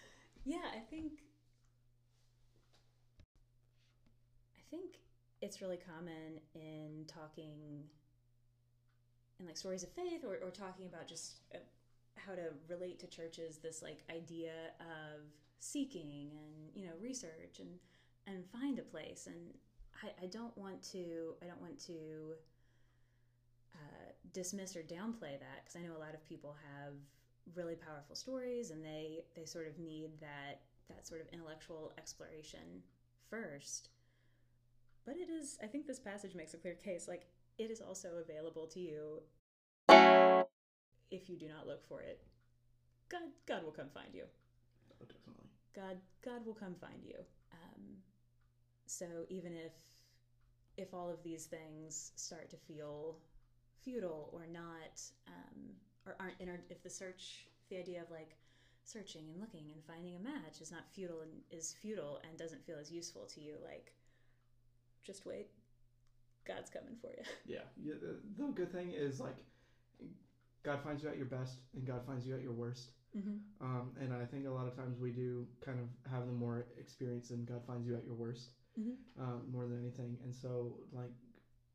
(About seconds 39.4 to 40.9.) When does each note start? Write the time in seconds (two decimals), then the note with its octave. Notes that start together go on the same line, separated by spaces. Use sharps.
39.89 F#3 A3 C#4 E4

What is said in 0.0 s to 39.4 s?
yeah, I think I think it's really common in talking in like stories of faith or, or talking about just uh, how to relate to churches this like idea of seeking and you know research and and find a place and I, I don't want to I don't want to uh, dismiss or downplay that because I know a lot of people have really powerful stories and they they sort of need that that sort of intellectual exploration first. But it is i think this passage makes a clear case like it is also available to you